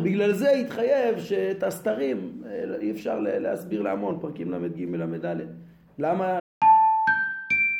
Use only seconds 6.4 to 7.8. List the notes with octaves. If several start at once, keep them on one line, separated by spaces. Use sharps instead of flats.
A5
G6
D7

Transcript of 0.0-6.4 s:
בגלל זה התחייב שאת הסתרים אה, אי אפשר להסביר להמון, פרקים ל"ג ל"ד. למה,